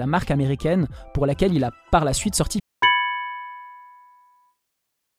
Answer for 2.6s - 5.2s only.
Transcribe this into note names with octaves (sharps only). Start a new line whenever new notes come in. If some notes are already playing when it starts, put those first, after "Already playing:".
B5 G#6 A6 C#7 F#7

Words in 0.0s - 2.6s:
la marque américaine pour laquelle il a par la suite sorti